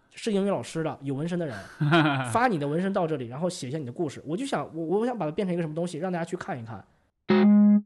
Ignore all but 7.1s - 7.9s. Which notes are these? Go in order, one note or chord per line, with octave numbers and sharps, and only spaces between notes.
G#3 F#4